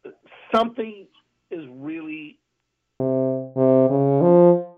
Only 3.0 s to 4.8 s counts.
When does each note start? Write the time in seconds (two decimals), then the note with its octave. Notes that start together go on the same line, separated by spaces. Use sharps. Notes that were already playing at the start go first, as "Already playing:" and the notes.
Already playing: C3
3.56 C3
3.90 C#3
4.22 F3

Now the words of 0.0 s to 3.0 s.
something is really